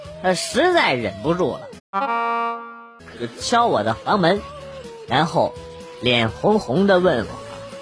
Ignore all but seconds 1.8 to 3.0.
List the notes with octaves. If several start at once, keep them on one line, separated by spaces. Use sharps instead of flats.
G3
C#4
A#3